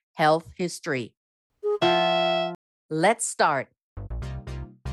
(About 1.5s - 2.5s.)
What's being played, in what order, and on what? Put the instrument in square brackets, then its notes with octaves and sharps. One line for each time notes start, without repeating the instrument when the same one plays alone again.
[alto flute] G#4
[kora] F3 F4 [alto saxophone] E5 [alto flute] F#5